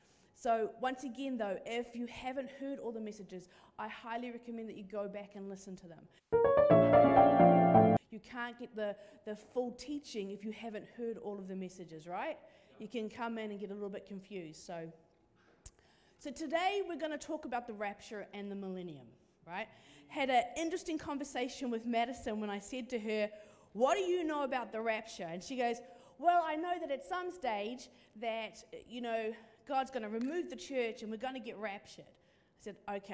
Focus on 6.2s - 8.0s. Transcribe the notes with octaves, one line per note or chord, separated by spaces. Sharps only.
A#4
C#5
D5
A#1 C#5 E5
D5 F5
C#4
E5 G5
F3 D5 F5
A2 E5 G5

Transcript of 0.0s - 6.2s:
So, once again, though, if you haven't heard all the messages, I highly recommend that you go back and listen to them.